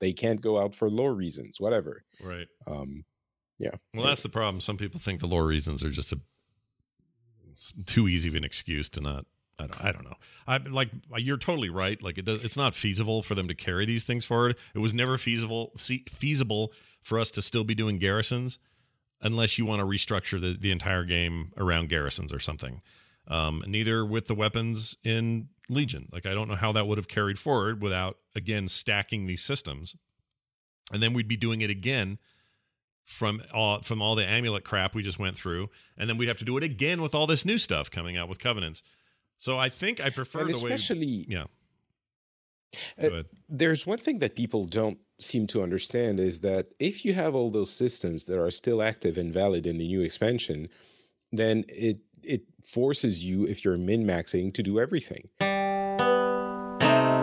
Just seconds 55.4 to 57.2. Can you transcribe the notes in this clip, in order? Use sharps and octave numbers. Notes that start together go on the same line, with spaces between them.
G3
B3
C3 A3 C4 D#4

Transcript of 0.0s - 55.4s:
They can't go out for lore reasons, whatever. Right. Um, yeah. Well, that's the problem. Some people think the lore reasons are just a too easy of an excuse to not. I don't, I don't know. I like you're totally right. Like it does, it's not feasible for them to carry these things forward. It was never feasible fe- feasible for us to still be doing garrisons unless you want to restructure the, the entire game around garrisons or something. Um, neither with the weapons in Legion. Like I don't know how that would have carried forward without again stacking these systems, and then we'd be doing it again from all from all the amulet crap we just went through, and then we'd have to do it again with all this new stuff coming out with covenants. So I think I prefer and the way. especially Yeah. Uh, there's one thing that people don't seem to understand is that if you have all those systems that are still active and valid in the new expansion, then it it forces you, if you're min maxing, to do everything.